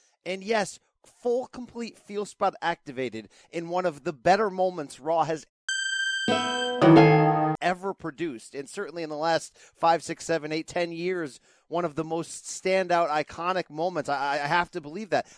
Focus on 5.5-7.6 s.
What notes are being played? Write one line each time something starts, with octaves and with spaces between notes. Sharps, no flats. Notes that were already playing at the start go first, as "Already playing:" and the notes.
G6
B3 E5
D#3 E3 F#3
A4 F5 G#5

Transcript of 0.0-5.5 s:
And yes, full complete feel spot activated in one of the better moments Raw has